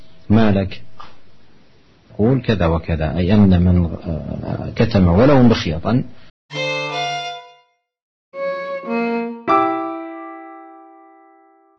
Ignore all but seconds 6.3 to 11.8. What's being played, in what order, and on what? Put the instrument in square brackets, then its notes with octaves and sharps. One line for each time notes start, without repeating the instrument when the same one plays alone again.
[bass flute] D3 [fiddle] C5 C6
[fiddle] B4 F5
[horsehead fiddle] C#5
A#3
[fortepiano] E4 G4 D6 E6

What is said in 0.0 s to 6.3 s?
ما لك يقول كذا وكذا أي أن من كتم ولو مخيطا